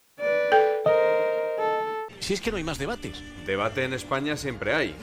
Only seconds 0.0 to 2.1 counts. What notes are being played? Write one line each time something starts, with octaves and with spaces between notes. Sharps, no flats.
B4 D5
A4 G5
A#4 C5 D#5
A4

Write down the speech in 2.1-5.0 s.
Si es que no hay más debates. Debate en España siempre hay.